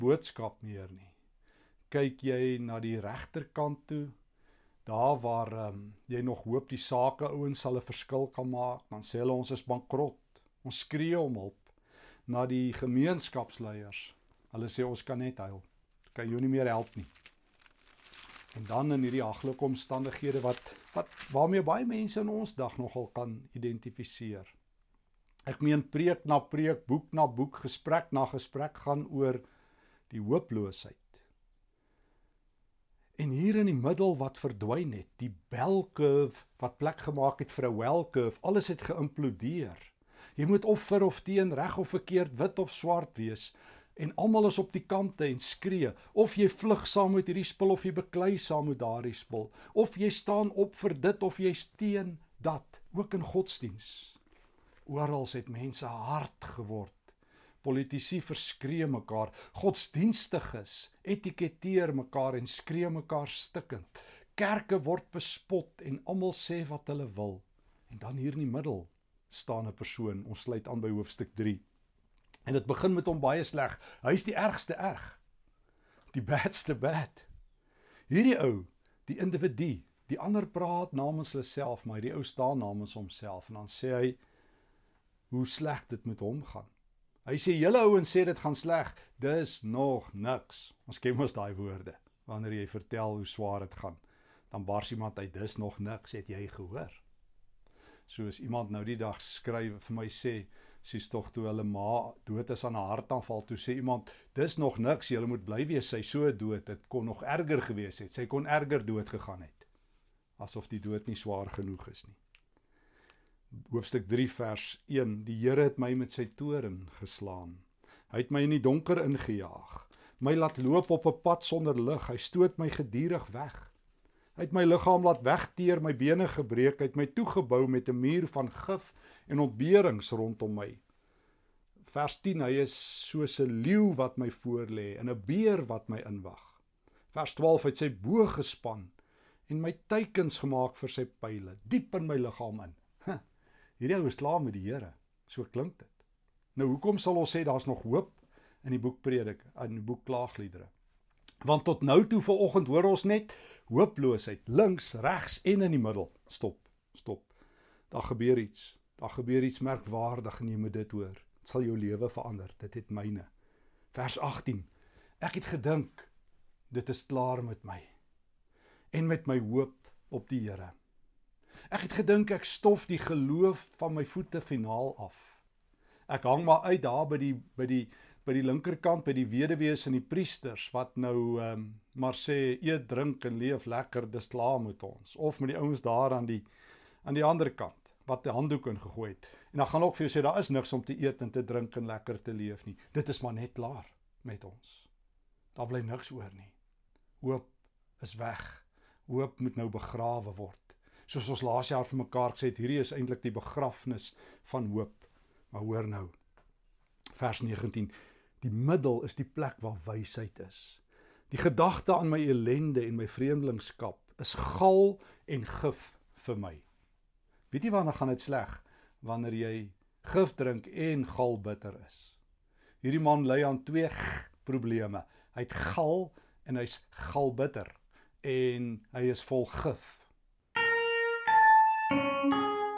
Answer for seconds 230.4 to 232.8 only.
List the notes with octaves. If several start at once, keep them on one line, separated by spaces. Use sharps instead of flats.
A#4
A5
C#4
G#4